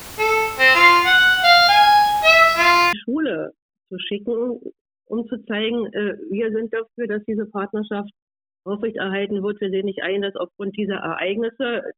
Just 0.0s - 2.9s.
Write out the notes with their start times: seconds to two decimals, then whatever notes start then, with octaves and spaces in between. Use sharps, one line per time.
0.19 A4
0.59 C4
0.74 F4
1.05 F#5
1.44 F5
1.68 G#5
2.23 E5
2.57 F4